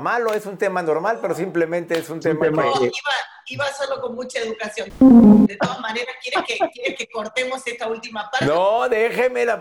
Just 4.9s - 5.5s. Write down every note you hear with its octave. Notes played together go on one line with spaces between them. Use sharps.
C4
A#3
G#3